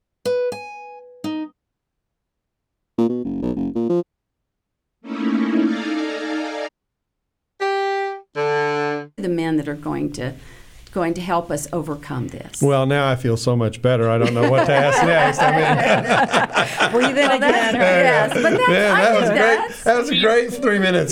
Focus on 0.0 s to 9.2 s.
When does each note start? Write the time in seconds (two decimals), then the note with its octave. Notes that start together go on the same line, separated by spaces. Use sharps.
0.25 B4
0.52 G#5
1.24 D#4
2.98 A#2
3.09 B2
3.24 F#1
3.42 B1
3.56 F#1
3.75 A#2
3.89 F3
5.01 A3 A#3 C#4 D#4 E4
5.62 D#4 A4 D5 F5 G#5 A#5
7.59 G4
8.35 D3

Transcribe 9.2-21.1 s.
the men that are going to going to help us overcome this. Well, now I feel so much better. I don't know what to ask next. I mean, Breathe in Well, that's- again. yes, but that's, man, that think was great. that's That was a great three minutes.